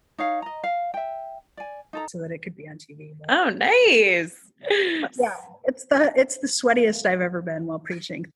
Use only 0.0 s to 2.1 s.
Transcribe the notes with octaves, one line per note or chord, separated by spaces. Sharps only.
D#4 C#5 F5
D#5 A#5
F5
E5 G5
D5 G#5
D#4 A4 A#5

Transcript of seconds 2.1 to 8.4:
so that it could be on TV. But, oh, nice. yeah, it's the it's the sweatiest I've ever been while preaching.